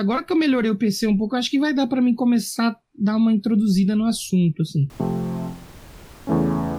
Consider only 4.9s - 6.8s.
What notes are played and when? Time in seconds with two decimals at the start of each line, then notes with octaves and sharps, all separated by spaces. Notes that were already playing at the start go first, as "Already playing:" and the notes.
4.99 C3 F3 A3 C4
6.27 E2 C#3 E3 A3 C#4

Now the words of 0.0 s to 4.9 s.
Agora que eu melhorei o PC um pouco, acho que vai dar para mim começar a dar uma introduzida no assunto, assim.